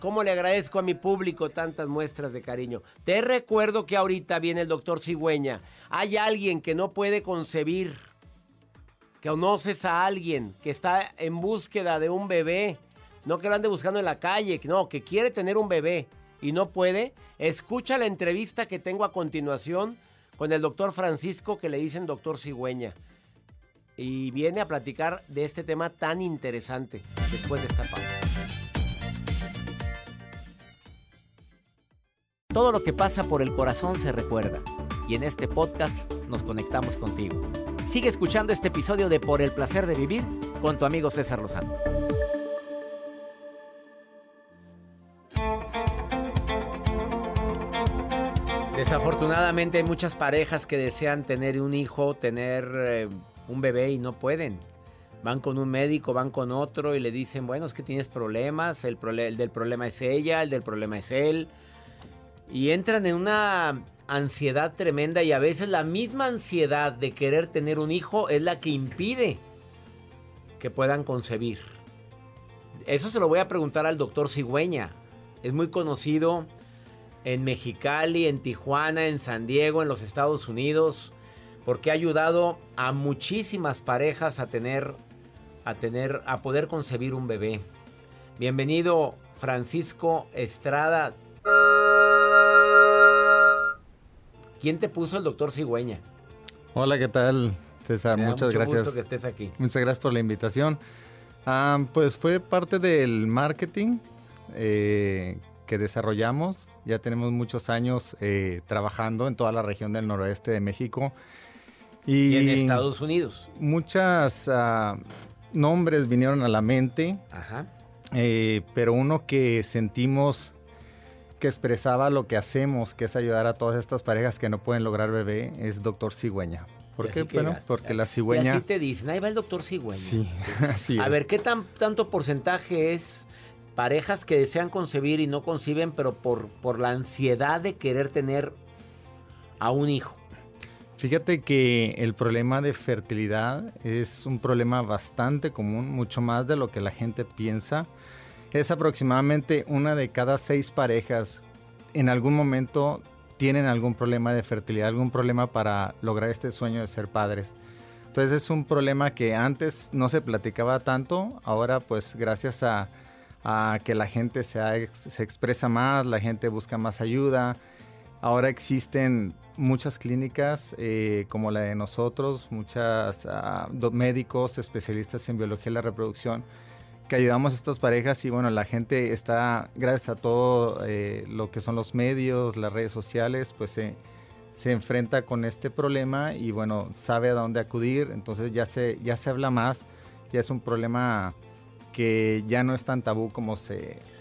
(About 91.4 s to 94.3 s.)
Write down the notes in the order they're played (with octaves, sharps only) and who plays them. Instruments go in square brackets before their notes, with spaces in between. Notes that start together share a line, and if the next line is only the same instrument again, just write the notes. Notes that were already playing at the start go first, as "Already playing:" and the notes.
[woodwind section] G#3 G#4 C#5 D#5 D#6 F6